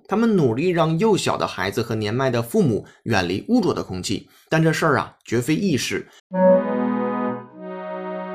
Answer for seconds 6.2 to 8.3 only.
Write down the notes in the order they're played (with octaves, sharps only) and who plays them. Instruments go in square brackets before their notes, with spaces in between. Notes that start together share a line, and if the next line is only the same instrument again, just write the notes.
[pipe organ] B2 G#3 B3 D#4 [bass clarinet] F#3
[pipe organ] F#3 D#4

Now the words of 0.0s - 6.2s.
他们努力让幼小的孩子和年迈的父母远离污浊的空气，但这事儿啊绝非易事。